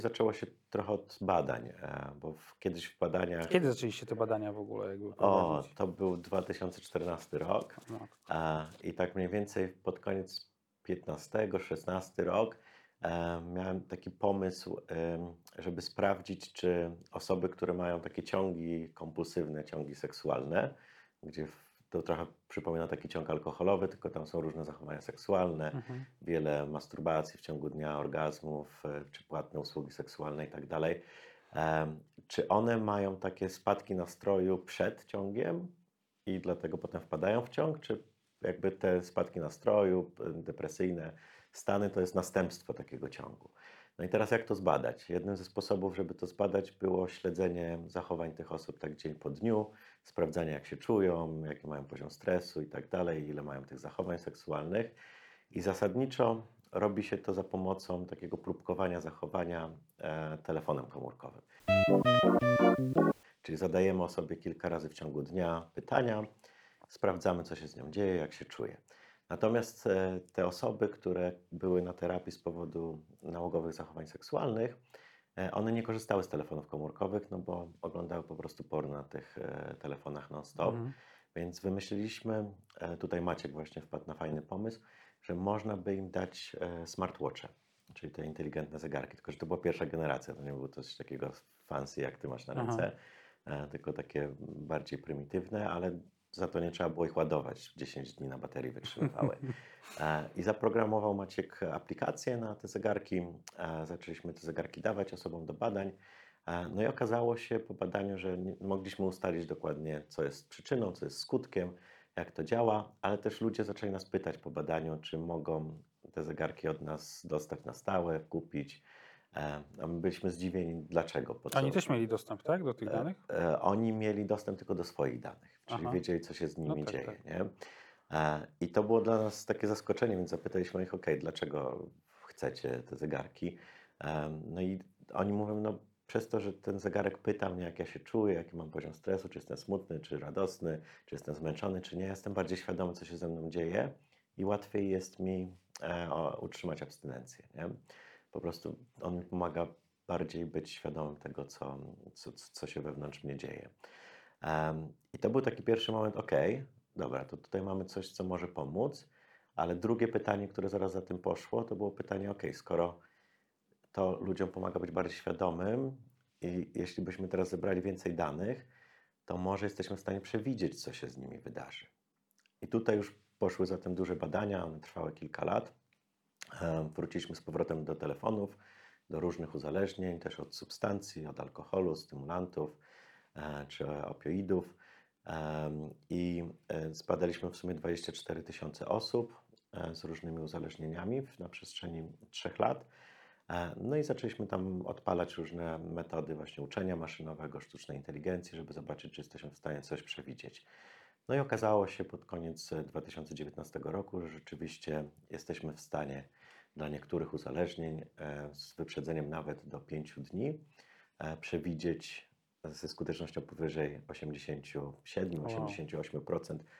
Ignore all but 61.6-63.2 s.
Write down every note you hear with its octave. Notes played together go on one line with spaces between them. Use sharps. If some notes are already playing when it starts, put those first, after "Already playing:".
G2 E5
D3 G3 B3
B2 D#5
F#3 A#3 D4 F4
B2 D5
F#3 A#3 D4 F4
C3
E3 G#3 C#4 F#4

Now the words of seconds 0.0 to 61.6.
zaczęło się trochę od badań, e, bo kiedyś w badaniach. Kiedy zaczęliście te badania w ogóle jakby O, to był 2014 rok. E, I tak mniej więcej pod koniec 15-16 rok e, miałem taki pomysł, żeby sprawdzić, czy osoby, które mają takie ciągi kompulsywne, ciągi seksualne, gdzie w to trochę przypomina taki ciąg alkoholowy, tylko tam są różne zachowania seksualne, Mhm. wiele masturbacji w ciągu dnia, orgazmów, e, czy płatne usługi seksualne i tak dalej. Czy one mają takie spadki nastroju przed ciągiem i dlatego potem wpadają w ciąg, czy jakby te spadki nastroju, depresyjne stany to jest następstwo takiego ciągu? No i teraz jak to zbadać? Jednym ze sposobów, żeby to zbadać, było śledzenie zachowań tych osób tak dzień po dniu, sprawdzanie jak się czują, jaki mają poziom stresu i tak dalej, ile mają tych zachowań seksualnych. I zasadniczo robi się to za pomocą takiego próbkowania zachowania e, telefonem komórkowym.